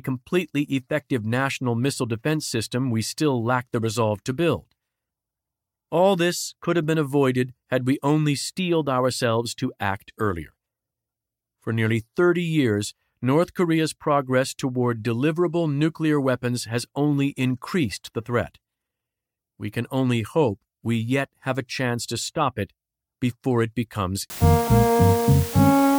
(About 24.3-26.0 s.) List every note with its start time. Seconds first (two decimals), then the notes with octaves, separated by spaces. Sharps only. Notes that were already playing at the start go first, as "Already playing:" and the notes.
24.41 F1 F2 D#3 A#3
24.70 A#1 A#2 G#3 A#3
24.99 G2 F3 C4
25.28 F2 C#3 G#3 C4
25.55 G2 D#3 G#3 C4 C#4